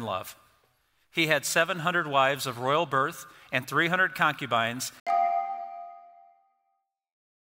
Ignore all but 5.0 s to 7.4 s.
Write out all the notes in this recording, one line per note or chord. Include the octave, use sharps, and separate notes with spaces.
F5 G5 D#6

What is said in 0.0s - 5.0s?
love. He had 700 wives of royal birth and 300 concubines,